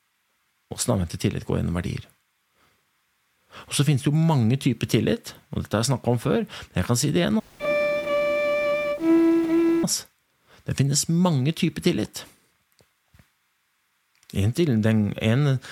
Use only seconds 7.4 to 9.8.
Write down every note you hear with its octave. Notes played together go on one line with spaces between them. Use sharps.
D5
D5
E4
E4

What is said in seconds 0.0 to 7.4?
Åssen anvendte tillit går gjennom verdier. Og så finnes det jo mange typer tillit, og dette har jeg snakka om før, men jeg kan si det igjen.